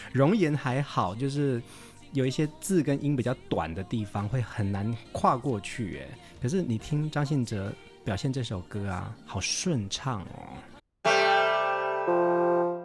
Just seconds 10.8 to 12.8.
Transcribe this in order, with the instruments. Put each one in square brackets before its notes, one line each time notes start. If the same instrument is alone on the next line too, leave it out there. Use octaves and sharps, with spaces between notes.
[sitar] C3 G3 A3
[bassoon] F3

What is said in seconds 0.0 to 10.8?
容颜还好，就是有一些字跟音比较短的地方会很难跨过去，哎。可是你听张信哲表现这首歌啊，好顺畅哦！